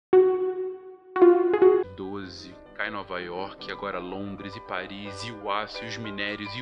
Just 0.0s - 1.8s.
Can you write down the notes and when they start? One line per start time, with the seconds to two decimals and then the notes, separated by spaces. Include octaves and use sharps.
0.13 F#4
1.16 F#4
1.22 F4
1.53 G#4
1.62 F#4